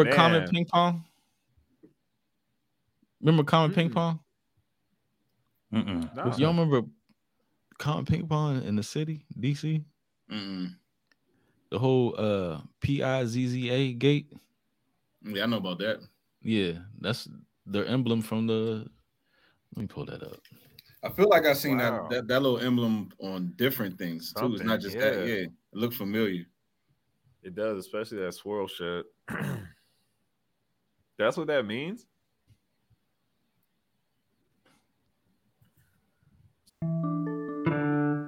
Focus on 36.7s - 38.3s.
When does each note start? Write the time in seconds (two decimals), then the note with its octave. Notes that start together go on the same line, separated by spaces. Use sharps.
36.82 E3
37.03 D4
37.26 A4
37.48 D4
37.66 E3
37.71 D3 D5
37.93 D4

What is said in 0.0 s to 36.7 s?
Man. Comet Ping Pong? Remember Comet Ping Mm-mm. Pong? Mm-mm. You don't remember Comet Ping Pong in the city, DC? Mm-mm. the whole uh P I Z Z A gate. Yeah, I know about that. Yeah, that's their emblem from the. Let me pull that up. I feel like I've seen Wow. that, that that little emblem on different things too. It's not just that. yeah. Yeah, it looks familiar. It does, especially that swirl shit. That's what that means. It's